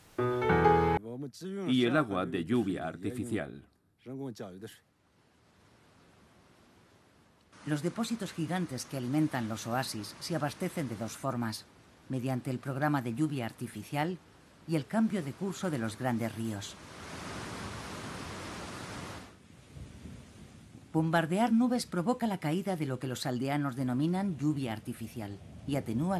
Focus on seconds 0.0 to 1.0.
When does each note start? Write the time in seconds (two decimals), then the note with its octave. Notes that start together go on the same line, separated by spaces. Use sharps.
0.18 B2
0.42 A4
0.49 E2
0.65 G#4